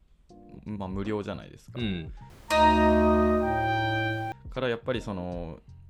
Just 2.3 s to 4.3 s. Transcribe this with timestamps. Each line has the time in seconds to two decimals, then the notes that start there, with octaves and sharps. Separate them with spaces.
2.51 D2 D#4 A#5
3.02 D#5
3.43 A2 G5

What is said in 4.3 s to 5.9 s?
からやっぱりその